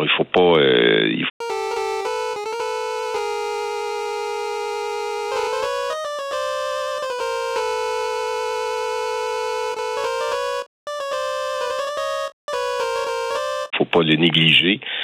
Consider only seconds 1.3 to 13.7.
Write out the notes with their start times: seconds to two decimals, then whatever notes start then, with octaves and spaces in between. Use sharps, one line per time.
1.40 A#4
1.50 G4 A4
1.71 A#4
1.77 G4 A4
2.04 A4 B4
2.36 G#4
2.45 A4
2.53 A#4
2.59 A4 B4
3.14 G#4 A#4
5.32 C5
5.36 A4 B4
5.53 C5
5.63 B4 C#5
5.90 D#5
6.05 D5
6.19 C#5
6.32 C5 D5
7.02 C5
7.10 B4
7.20 A#4 C5
7.56 A4 B4
9.76 A4 B4
9.97 C#5
10.04 A#4 C5
10.21 D5
10.32 B4 C#5
10.87 D5
11.00 C#5
11.12 C5 D5
11.61 B4
11.70 C5
11.79 C#5
11.88 D5
11.97 C#5 D#5
12.48 D5
12.53 B4 C#5
12.80 A#4 C5
12.95 C#5
13.07 A#4 C5
13.31 C#5
13.35 C5 D5